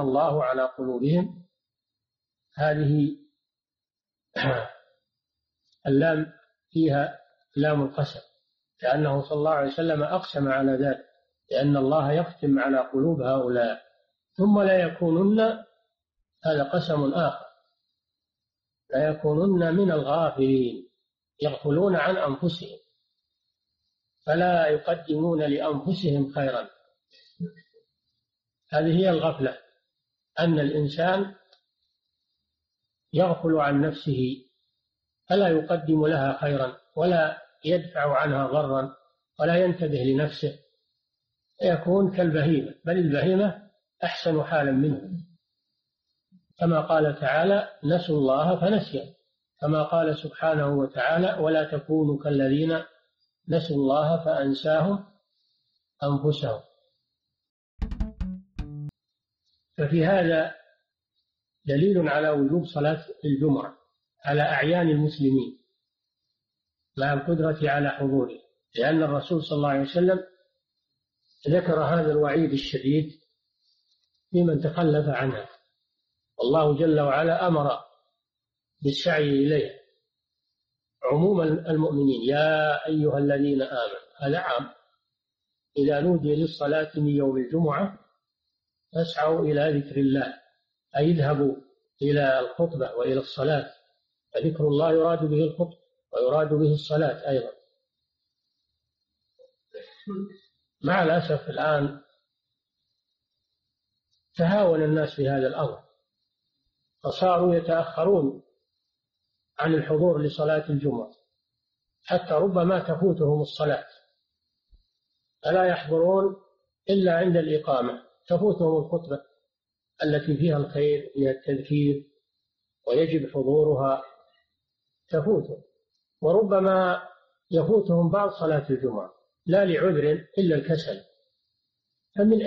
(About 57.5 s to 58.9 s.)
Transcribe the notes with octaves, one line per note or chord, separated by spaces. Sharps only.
A3
B3
A3
F#3
D3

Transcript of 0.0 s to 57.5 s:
الله على قلوبهم هذه اللام فيها لام القسم لأنه صلى الله عليه وسلم أقسم على ذلك لأن الله يختم على قلوب هؤلاء ثم لا يكونن هذا قسم آخر لا يكونن من الغافلين يغفلون عن أنفسهم فلا يقدمون لأنفسهم خيرا. هذه هي الغفلة أن الإنسان يغفل عن نفسه فلا يقدم لها خيرا ولا يدفع عنها ضرا ولا ينتبه لنفسه. يكون كالبهيمة بل البهيمة أحسن حالا منه. كما قال تعالى نسوا الله فنسيا كما قال سبحانه وتعالى ولا تكونوا كالذين نسوا الله فأنساهم أنفسهم.